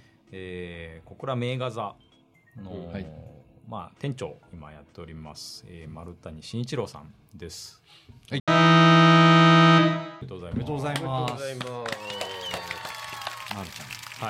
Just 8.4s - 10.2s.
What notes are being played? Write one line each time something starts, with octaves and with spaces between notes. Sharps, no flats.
E3 D#4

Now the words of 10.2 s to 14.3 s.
おめでとうございます。おめでとうございありがとうますございます。まるちゃん。